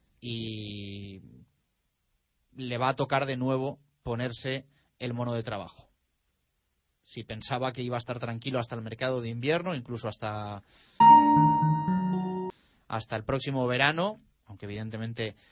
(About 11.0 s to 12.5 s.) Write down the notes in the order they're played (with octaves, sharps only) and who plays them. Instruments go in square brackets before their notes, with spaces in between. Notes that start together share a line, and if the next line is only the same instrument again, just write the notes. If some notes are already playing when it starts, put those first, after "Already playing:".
Already playing: [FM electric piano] D#3 A3 [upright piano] A#5
[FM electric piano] D4
D#3
D#3
F#3
F#4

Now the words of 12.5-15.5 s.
hasta el próximo verano, aunque evidentemente